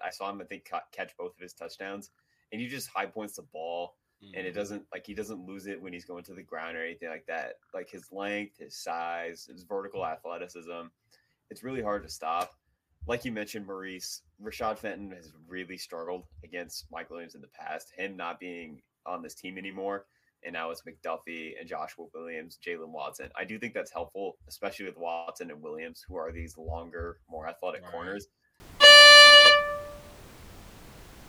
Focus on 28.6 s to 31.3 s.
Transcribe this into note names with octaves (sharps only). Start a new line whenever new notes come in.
D5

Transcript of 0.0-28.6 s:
I saw him, I think, catch both of his touchdowns, and he just high points the ball, mm-hmm. and it mm-hmm. doesn't like he doesn't lose it when he's going to the ground or anything like that. Like his length, his size, his vertical athleticism, it's really hard to stop. Like you mentioned, Maurice Rashad Fenton has really struggled against Mike Williams in the past. Him not being on this team anymore and now it's McDuffie and Joshua Williams, Jaylen Watson. I do think that's helpful, especially with Watson and Williams, who are these longer, more athletic right. corners.